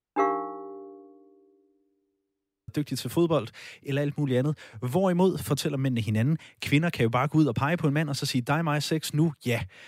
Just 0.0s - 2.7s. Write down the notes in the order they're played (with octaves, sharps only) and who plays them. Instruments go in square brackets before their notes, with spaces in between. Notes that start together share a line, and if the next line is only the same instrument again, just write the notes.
[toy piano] D4 D#4 G4 A#4 F5 C#6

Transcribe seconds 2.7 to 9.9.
dygtige til fodbold, eller alt muligt andet. Hvorimod fortæller mændene hinanden, kvinder kan jo bare gå ud og pege på en mand, og så sige, dig mig sex nu, ja.